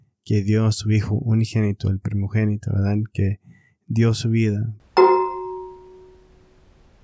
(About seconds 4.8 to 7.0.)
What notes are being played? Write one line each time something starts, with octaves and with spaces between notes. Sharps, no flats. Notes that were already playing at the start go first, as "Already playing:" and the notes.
F#4 A#5